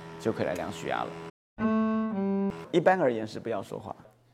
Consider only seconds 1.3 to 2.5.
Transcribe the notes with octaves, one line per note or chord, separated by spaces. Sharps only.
A3
G3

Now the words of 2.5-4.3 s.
一般而言是不要说话。